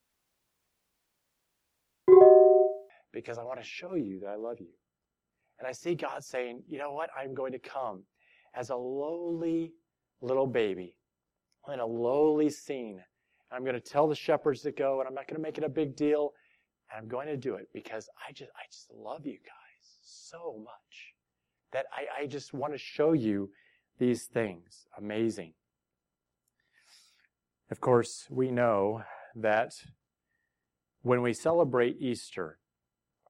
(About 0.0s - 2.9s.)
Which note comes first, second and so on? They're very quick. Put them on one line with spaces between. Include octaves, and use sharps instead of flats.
F#4 G4 F#5 D#5